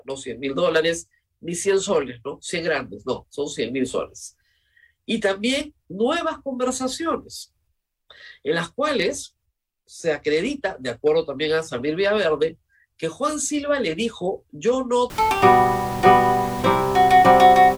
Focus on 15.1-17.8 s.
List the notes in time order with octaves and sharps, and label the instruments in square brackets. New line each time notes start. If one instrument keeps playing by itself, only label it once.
[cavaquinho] A4
G4
[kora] B2 G3 B3 [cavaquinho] F#4
[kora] B2 G3 B3 [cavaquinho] F#4
[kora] C3 G3 C4 [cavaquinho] E4
[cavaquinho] F#4
F#4
[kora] C3 G3 C4 [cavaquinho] F#4
[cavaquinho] F#4
F#4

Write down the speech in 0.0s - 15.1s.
no 100 mil dólares ni 100 soles, ¿no? 100 grandes, no, son 100 mil soles. Y también nuevas conversaciones en las cuales se acredita, de acuerdo también a Samir Villaverde, que Juan Silva le dijo, yo no